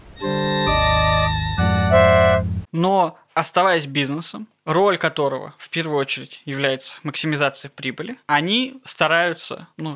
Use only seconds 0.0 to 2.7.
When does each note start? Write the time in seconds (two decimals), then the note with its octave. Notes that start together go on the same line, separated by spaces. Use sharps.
0.23 D3 G3 C5 A5 A#6
0.67 G#1 D#2 D5 D#5 D6
1.58 F2 G#2 D5 F#5
1.91 C5 E5